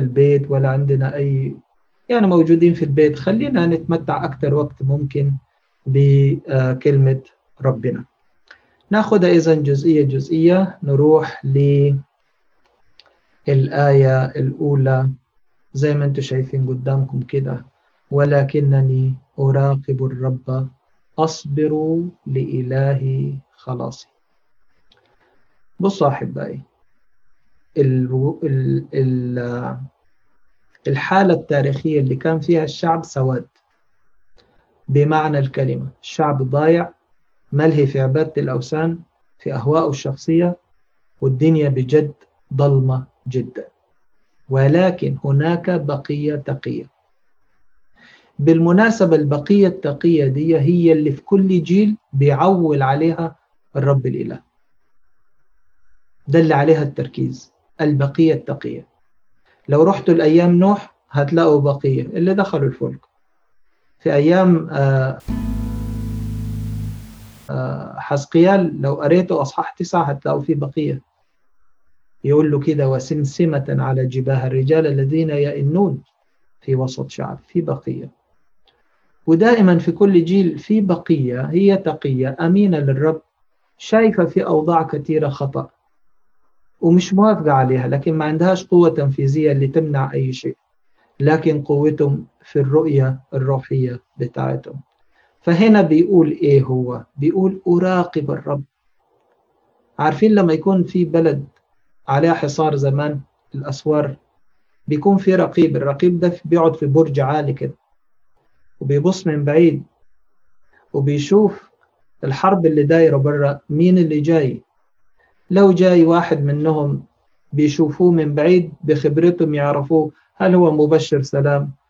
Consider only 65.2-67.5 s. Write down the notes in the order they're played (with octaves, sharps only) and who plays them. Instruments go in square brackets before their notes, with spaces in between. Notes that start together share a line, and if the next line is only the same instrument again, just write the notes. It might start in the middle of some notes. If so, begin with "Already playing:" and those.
[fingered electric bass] G#1 A3 B3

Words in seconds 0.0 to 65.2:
البيت ولا عندنا أي يعني موجودين في البيت. خلينا نتمتع أكثر وقت ممكن بكلمة ربنا. ناخذها إذا جزئية جزئية نروح للآية الأولى. زي ما أنتم شايفين قدامكم كده. ولكنني أراقب الرب. أصبر لإلهي خلاصي. بصوا أحبائي. الحالة التاريخية اللي كان فيها الشعب سواد. بمعنى الكلمة الشعب ضايع. ملهي في عبادة الأوثان في أهوائه الشخصية. والدنيا بجد ضلمة جدا. ولكن هناك بقية تقية. بالمناسبة البقية التقية دي هي اللي في كل جيل بيعول عليها الرب الإله. ده اللي عليها التركيز البقية التقية. لو رحتوا الأيام نوح هتلاقوا بقية اللي دخلوا الفلك. في أيام